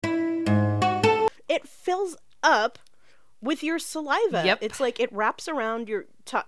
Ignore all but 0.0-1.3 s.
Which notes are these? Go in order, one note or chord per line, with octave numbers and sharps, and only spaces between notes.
E4
G#2
F#4
A4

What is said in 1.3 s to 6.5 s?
it fills up with your saliva. Yep. It's like it wraps around your top.